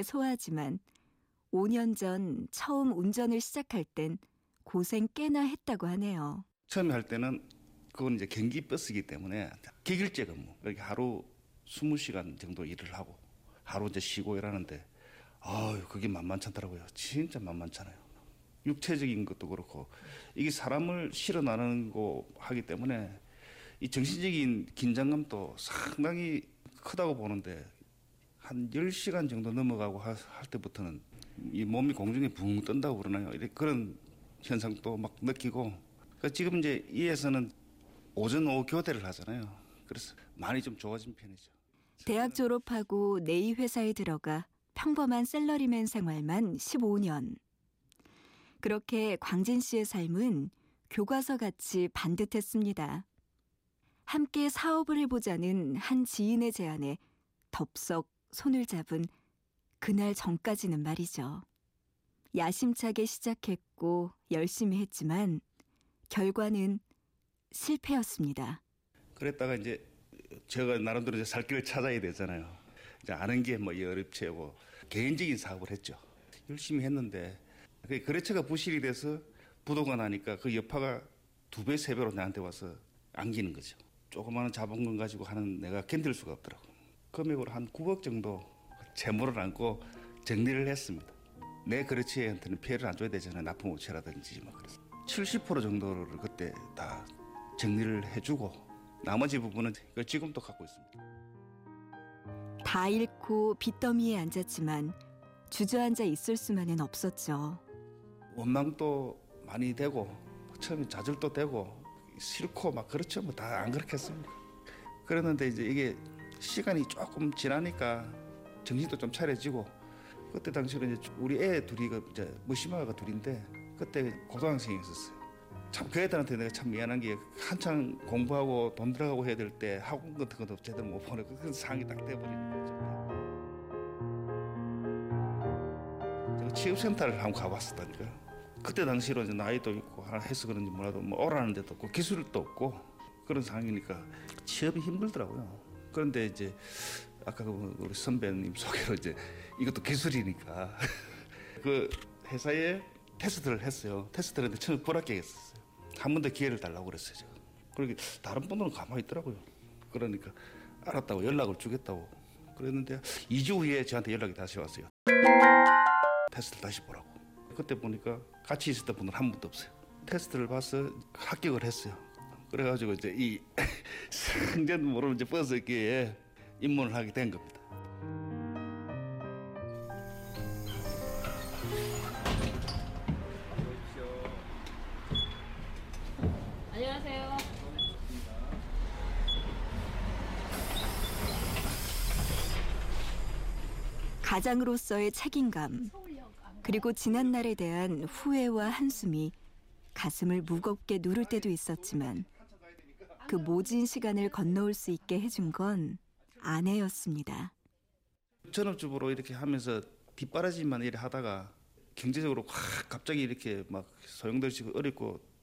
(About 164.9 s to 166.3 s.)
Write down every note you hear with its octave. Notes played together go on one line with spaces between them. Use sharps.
A#3 B4 C5 G#6 B6 D7
B3 E4 C5 G5 A#5 C7
G#5 A5 C6 F6 G6 A#6
A5 C6 F#6
F#5 F6
D5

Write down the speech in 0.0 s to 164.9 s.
소화하지만 5년 전 처음 운전을 시작할 땐 고생 꽤나 했다고 하네요. 처음에 할 때는 그건 이제 경기 버스이기 때문에 기길제 근무. 그렇게 하루 20시간 정도 일을 하고 하루 이제 쉬고 일하는데 아유, 그게 만만찮더라고요. 진짜 만만찮아요. 육체적인 것도 그렇고 이게 사람을 실어 나르는 거 하기 때문에 이 정신적인 긴장감도 상당히 크다고 보는데 한 10시간 정도 넘어가고 하- 할 때부터는 이 몸이 공중에 붕 뜬다고 그러나요? 이렇게 그런 현상도 막 느끼고 그러니까 지금 이제 이에서는 오전 오후 교대를 하잖아요. 그래서 많이 좀 좋아진 편이죠. 대학 졸업하고 네이 회사에 들어가 평범한 셀러리맨 생활만 15년. 그렇게 광진 씨의 삶은 교과서 같이 반듯했습니다. 함께 사업을 해보자는 한 지인의 제안에 덥석 손을 잡은 그날 전까지는 말이죠. 야심차게 시작했고 열심히 했지만 결과는 실패였습니다. 그랬다가 이제 제가 나름대로 이제 살 길을 찾아야 되잖아요. 이제 아는 게뭐 어렵지고 개인적인 사업을 했죠. 열심히 했는데 그 거래처가 부실이 돼서 부도가 나니까 그 여파가 두 배, 세 배로 나한테 와서 안기는 거죠. 조그마한 자본금 가지고 하는 내가 견딜 수가 없더라고. 금액으로 한 9억 정도 채무를 안고 정리를 했습니다. 내 거래처한테는 피해를 안 줘야 되잖아요. 납품 업체라든지 뭐 그래서 70% 정도를 그때 다 정리를 해주고 나머지 부분은 지금도 갖고 있습니다. 다 잃고 빚더미에 앉았지만 주저앉아 있을 수만은 없었죠. 원망도 많이 되고 처음에 좌절도 되고 싫고 막 그렇죠. 뭐다안 그렇겠습니까? 그랬는데 이제 이게 시간이 조금 지나니까 정신도 좀 차려지고 그때 당시에는 이제 우리 애 둘이 그 이제 무심아가 둘인데 그때 고등학생이었었어요. 참그 애들한테 내가 참 미안한 게 한창 공부하고 돈 들어가고 해야 될때 학원 같은 것도 제대로 못 보내고 그 상황이 딱 돼버리는 거죠. 제가 취업센터를 한번 가봤었다니까요 그때 당시로 이제 나이도 있고 해서 그런지 몰라도 뭐 오라는 데도 없고 기술도 없고 그런 상황이니까 취업이 힘들더라고요. 그런데 이제 아까 그 우리 선배님 소개로 이제 이것도 기술이니까 그 회사에 테스트를 했어요. 테스트를 했는데 처음에 불합격했었어요. 한번더 기회를 달라고 그랬어요. 제가. 그러게 다른 분들은 가만히 있더라고요. 그러니까 알았다고 연락을 주겠다고 그랬는데 2주 후에 저한테 연락이 다시 왔어요.